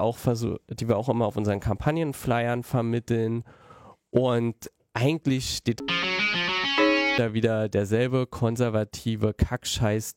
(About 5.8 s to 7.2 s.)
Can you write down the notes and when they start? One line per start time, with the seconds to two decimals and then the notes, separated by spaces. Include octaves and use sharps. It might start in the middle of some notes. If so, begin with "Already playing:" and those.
Already playing: C#4 G#4
5.89 F3
6.03 F#3
6.19 G#3
6.34 F3
6.48 F#3
6.64 C#4
6.78 D#4 G#4 C#5